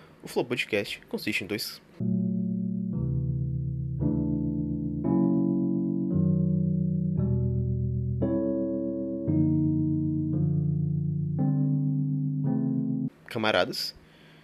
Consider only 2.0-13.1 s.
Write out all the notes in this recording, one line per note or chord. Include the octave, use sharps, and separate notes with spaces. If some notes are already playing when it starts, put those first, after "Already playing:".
Already playing: A#2 F#3 A3
D2 C3 E3
D#2 C#3 E3 A3 D4
C#3 F#3 A#3 C#4 E4
F#2 D#3 F#3
E2 B2 G3
G3 C4 E4 A4 C#5
F#2 D3 F3 A#3 D#4
F#2 D3 F3
D3 G3 C4
C#3 E3 A3 C4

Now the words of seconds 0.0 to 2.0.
o Flow Podcast consiste em dois